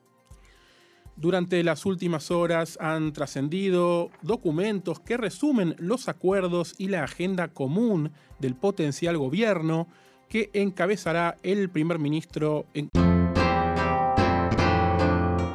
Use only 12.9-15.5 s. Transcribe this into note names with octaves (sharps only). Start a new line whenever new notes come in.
F2 A2 F3 A3
E2 F3 A#3 E4 G4 C5
C3 G3 C4 G4
F2 A#2 A3 C4 E4
G2
F2 A2 E3 A#3 D4 G4 C5
C3 F3 A#3 D4
A#4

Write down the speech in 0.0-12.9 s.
Durante las últimas horas han trascendido documentos que resumen los acuerdos y la agenda común del potencial gobierno que encabezará el primer ministro,